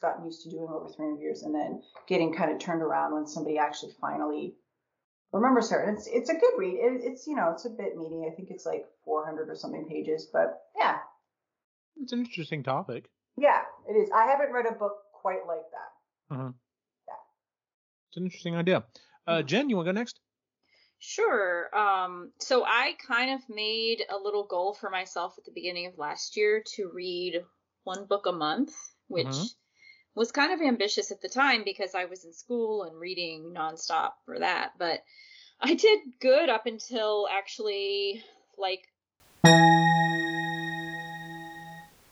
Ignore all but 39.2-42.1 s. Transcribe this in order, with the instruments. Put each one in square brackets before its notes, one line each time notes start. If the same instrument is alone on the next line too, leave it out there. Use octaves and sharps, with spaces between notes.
[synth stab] E3 G#5 A#6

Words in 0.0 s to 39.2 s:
gotten used to doing over 300 years, and then getting kind of turned around when somebody actually finally remembers her. And it's it's a good read. It, it's you know it's a bit meaty. I think it's like 400 or something pages, but yeah, It's an interesting topic. yeah, it is. I haven't read a book quite like that. Uh-huh. It's an interesting idea. Uh, Jen, you want to go next? Sure. Um, so I kind of made a little goal for myself at the beginning of last year to read one book a month, which Mhm. was kind of ambitious at the time because I was in school and reading nonstop for that. But I did good up until actually like